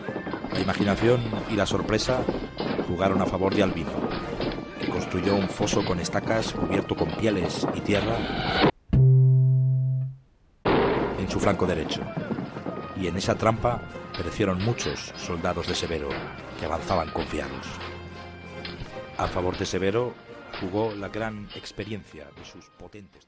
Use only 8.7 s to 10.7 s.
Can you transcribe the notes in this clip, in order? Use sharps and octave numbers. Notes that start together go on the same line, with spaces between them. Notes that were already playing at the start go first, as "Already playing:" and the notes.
C3